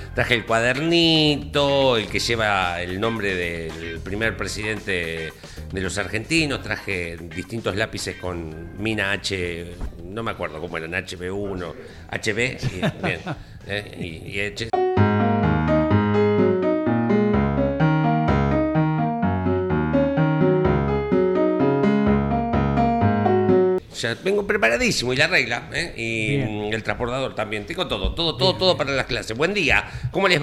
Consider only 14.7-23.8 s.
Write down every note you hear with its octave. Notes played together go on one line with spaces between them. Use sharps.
F#4
G#2
A#3
D#2
D#4
G#2
G#4
F#3
D#4
A#2
G#3
C#2
C#4
D#3
A#3
C#2
D#4
D#3
A#3
F#2
F#3
D#2
C#4
D#3
F#3
C#2
G#4
F#3
D#4
C#3
G#3
C#2
A#3
C#2
A#3
G#2
F#4
F#3